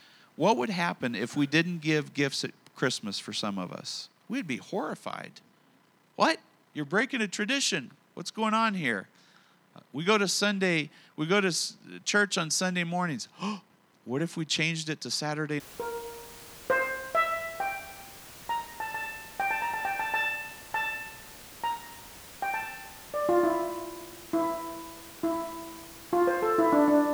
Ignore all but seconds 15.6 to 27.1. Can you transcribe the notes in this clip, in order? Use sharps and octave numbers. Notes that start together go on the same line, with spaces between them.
A#4
C5
E5
G5
A#5
A5
A5
G5
A5
A#5
A5
G5
A5
A5
A5
A#5
G5
A5
D5
F4
E4
E4
E4
F4
C5
A4
E4
D4
D4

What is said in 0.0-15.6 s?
What would happen if we didn't give gifts at Christmas for some of us? We'd be horrified. What? You're breaking a tradition. What's going on here? We go to Sunday, we go to church on Sunday mornings. what if we changed it to Saturday